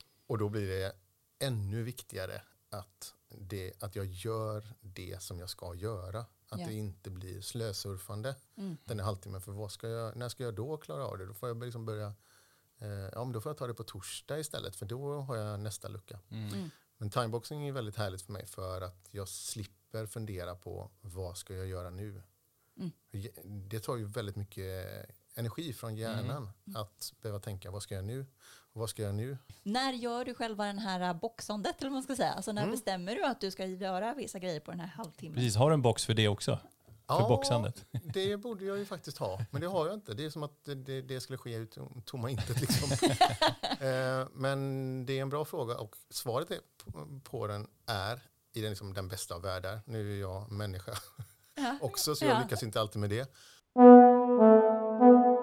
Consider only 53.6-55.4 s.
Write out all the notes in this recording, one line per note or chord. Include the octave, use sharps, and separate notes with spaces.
B3
A3
B3